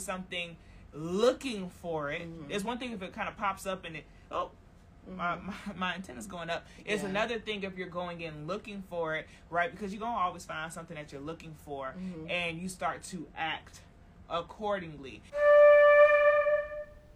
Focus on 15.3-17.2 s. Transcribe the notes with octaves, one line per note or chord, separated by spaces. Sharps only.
D5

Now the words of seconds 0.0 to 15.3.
something looking for it it's one thing if it kind of pops up and it oh my, my, my antenna's going up. It's Yeah. another thing if you're going in looking for it, right? Because you're gonna always find something that you're looking for, mm-hmm. and you start to act accordingly.